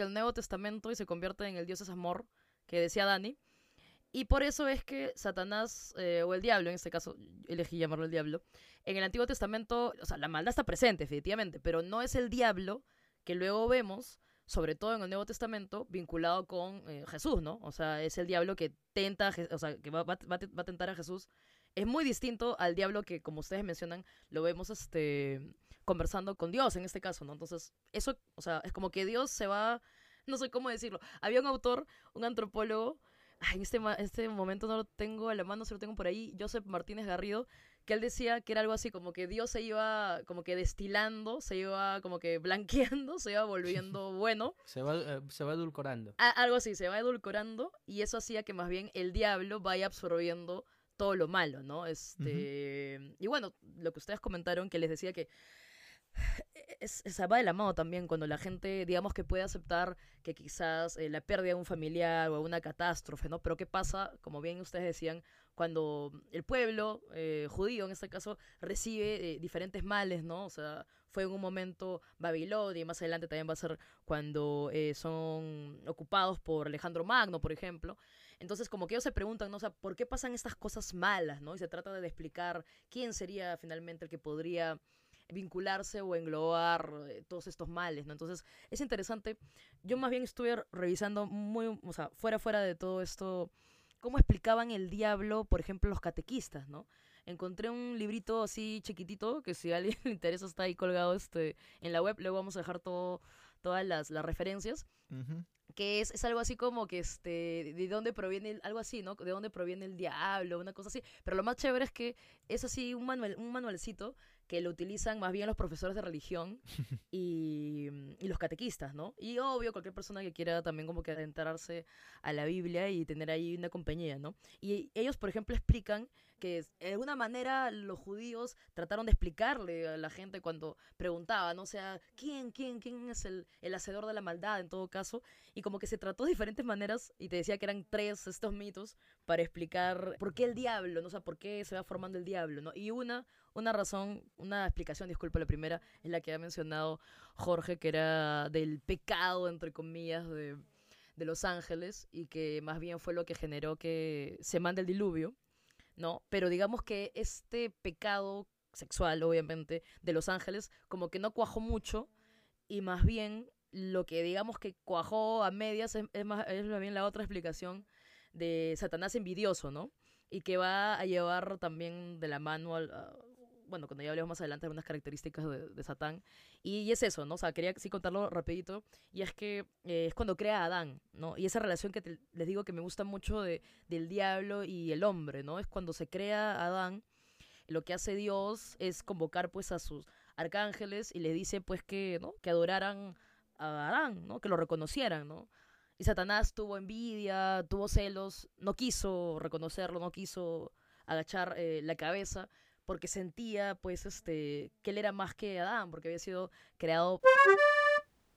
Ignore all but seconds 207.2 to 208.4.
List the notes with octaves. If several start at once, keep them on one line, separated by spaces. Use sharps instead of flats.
C5
C#5
G4
D5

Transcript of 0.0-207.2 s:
el Nuevo Testamento y se convierte en el Dios es amor, que decía Dani, y por eso es que Satanás, eh, o el diablo, en este caso elegí llamarlo el diablo, en el Antiguo Testamento, o sea, la maldad está presente, efectivamente, pero no es el diablo que luego vemos, sobre todo en el Nuevo Testamento, vinculado con eh, Jesús, ¿no? O sea, es el diablo que tenta, o sea, que va, va, a tentar a Jesús. Es muy distinto al diablo que, como ustedes mencionan, lo vemos este, conversando con Dios en este caso, ¿no? Entonces, eso, o sea, es como que Dios se va, no sé cómo decirlo. Había un autor, un antropólogo, en este, este momento no lo tengo a la mano, se lo tengo por ahí, Joseph Martínez Garrido, que él decía que era algo así como que Dios se iba como que destilando, se iba como que blanqueando, se iba volviendo bueno. se, va, eh, se va edulcorando. algo así, se va edulcorando y eso hacía que más bien el diablo vaya absorbiendo todo lo malo, ¿no? Este, y bueno, lo que ustedes comentaron que les decía que es, va de la mano también cuando la gente, digamos que puede aceptar que quizás eh, la pérdida de un familiar o una catástrofe, ¿no? Pero ¿qué pasa, como bien ustedes decían, cuando el pueblo eh, judío, en este caso, recibe eh, diferentes males, ¿no? O sea, fue en un momento Babilonia y más adelante también va a ser cuando son ocupados por Alejandro Magno, por ejemplo. Entonces, como que ellos se preguntan, ¿no? O sea, ¿por qué pasan estas cosas malas, ¿no? Y se trata de explicar quién sería finalmente el que podría vincularse o englobar eh, todos estos males, ¿no? Entonces, es interesante. Yo más bien estuve revisando muy, o sea, fuera, fuera de todo esto, cómo explicaban el diablo, por ejemplo, los catequistas, ¿no? Encontré un librito así chiquitito, que si a alguien le interesa está ahí colgado este, en la web, luego vamos a dejar todo, todas las, las referencias que es, es, algo así como que este de dónde proviene algo así no de dónde proviene el diablo una cosa así pero lo más chévere es que es así un manual un manualcito que lo utilizan más bien los profesores de religión y, y, los catequistas no y obvio cualquier persona que quiera también como que adentrarse a la Biblia y tener ahí una compañía no y ellos por ejemplo explican que de alguna manera los judíos trataron de explicarle a la gente cuando preguntaban o sea quién quién quién es el el hacedor de la maldad en todo caso, y como que se trató de diferentes maneras, y te decía que eran tres estos mitos para explicar por qué el diablo, ¿no? O sea, por qué se va formando el diablo, ¿no? Y una, una razón, una explicación, disculpa, la primera, es la que ha mencionado Jorge, que era del pecado, entre comillas, de, de los ángeles, y que más bien fue lo que generó que se mande el diluvio, ¿no? Pero digamos que este pecado sexual, obviamente, de los ángeles, como que no cuajó mucho y más bien lo que digamos que cuajó a medias es, más, es más bien la otra explicación de Satanás envidioso, ¿no? Y que va a llevar también de la mano al... bueno, cuando ya hablemos más adelante de unas características de, Satán. Y, es eso, ¿no? O sea, quería sí contarlo rapidito. Y es que eh, es cuando crea a Adán, ¿no? Y esa relación que les digo que me gusta mucho de, del diablo y el hombre, ¿no? Es cuando se crea Adán lo que hace Dios es convocar pues a sus arcángeles y le dice pues que, ¿no? que adoraran a Adán, ¿no? que lo reconocieran, ¿no? Y Satanás tuvo envidia, tuvo celos, no quiso reconocerlo, no quiso agachar eh, la cabeza porque sentía pues este que él era más que Adán, porque había sido creado